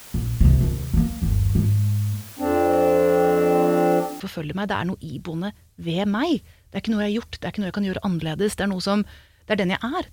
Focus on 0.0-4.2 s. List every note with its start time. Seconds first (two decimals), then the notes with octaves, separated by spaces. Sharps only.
0.14 A#1
0.40 C2 C3
0.61 D#2 C3
0.94 A3 A#3
1.22 G1 D#2
1.55 G#2 G#3
2.39 F2 C4 D4